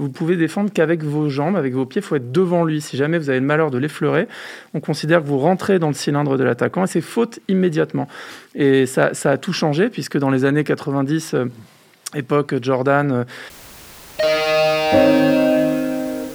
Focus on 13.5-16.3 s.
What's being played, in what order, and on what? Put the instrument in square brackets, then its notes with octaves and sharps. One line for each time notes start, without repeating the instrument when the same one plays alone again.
[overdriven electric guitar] A#4 D#5
[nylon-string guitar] C4 D#4 C#5